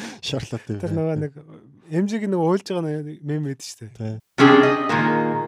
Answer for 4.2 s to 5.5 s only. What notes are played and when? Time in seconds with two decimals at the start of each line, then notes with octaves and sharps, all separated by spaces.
4.38 C3 G3 C#4 D4 G#4 G5
4.63 D#5
4.89 A#2 D#3 G#3 A#3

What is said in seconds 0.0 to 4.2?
Шарлот Тэр нөгөө нэг MJ-г нэг уйлж байгаа нэг мем байд штэ.